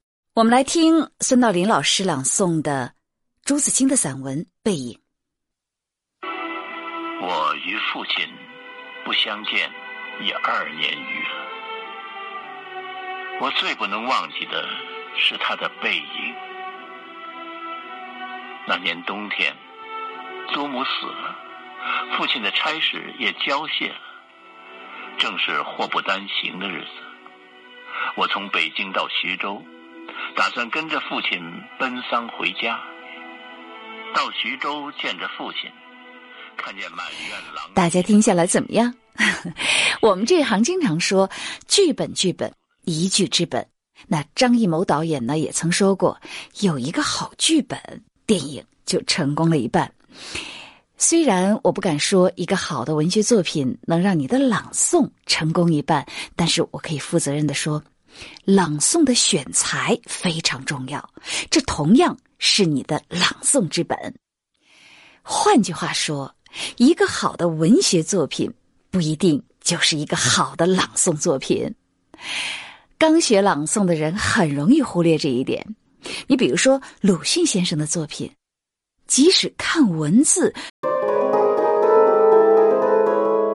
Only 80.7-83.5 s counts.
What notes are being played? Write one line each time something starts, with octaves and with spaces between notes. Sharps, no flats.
D#4 C5 D5
G#3
B4 C#5
C4
G#4 A#4
G#3
D#4 G#4 A#4
G#3
A4 B4
C4
G4 A4
G#3
E4 G4 A4
G#3
G#4 A#4
C4 C5
A4 B4
G#3
E4 B4 C#5
G#3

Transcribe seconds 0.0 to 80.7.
我们来听孙道临老师朗诵的朱自清的散文《背影》。我与父亲不相见已二年余了，我最不能忘记的是他的背影。那年冬天，祖母死了，父亲的差事也交卸了。正是祸不单行的日子，我从北京到徐州，打算跟着父亲奔丧回家。到徐州见着父亲，看见满院狼。大家听下来怎么样？我们这行经常说剧本，剧本一剧之本。那张艺谋导演呢也曾说过，有一个好剧本，电影就成功了一半。虽然我不敢说一个好的文学作品能让你的朗诵成功一半，但是我可以负责任的说，朗诵的选材非常重要，这同样是你的朗诵之本。换句话说，一个好的文学作品不一定就是一个好的朗诵作品。刚学朗诵的人很容易忽略这一点。你比如说鲁迅先生的作品。即使看文字